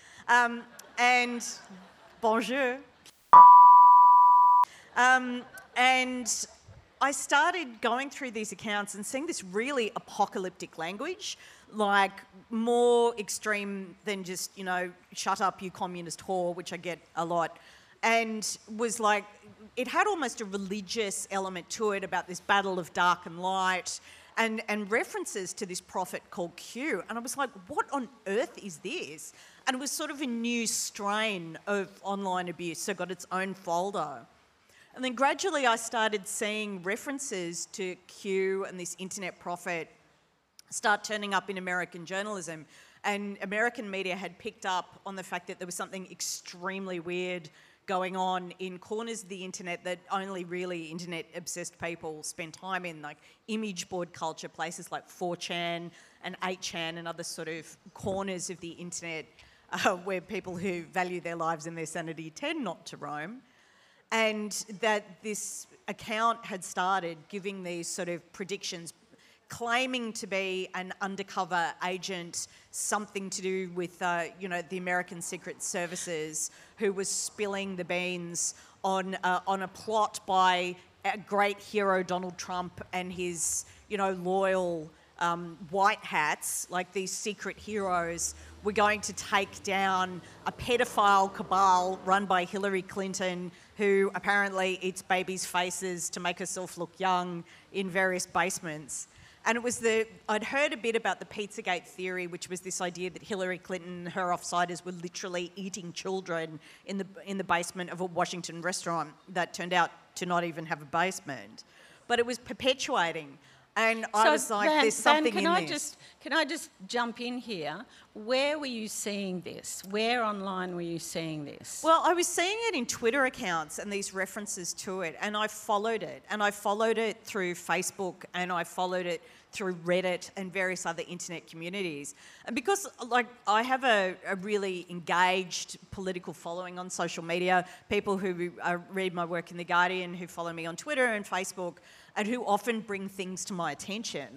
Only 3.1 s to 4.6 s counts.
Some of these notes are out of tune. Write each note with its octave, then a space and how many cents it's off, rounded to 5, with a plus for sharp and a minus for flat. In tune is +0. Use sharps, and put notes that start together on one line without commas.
B5 +0 D6 -10